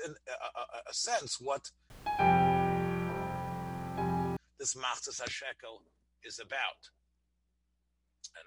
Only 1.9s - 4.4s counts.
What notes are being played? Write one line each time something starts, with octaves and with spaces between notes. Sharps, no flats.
G#5
F2 C3 G3 G5
F2 C3 G3
F2 C3 G3 G#5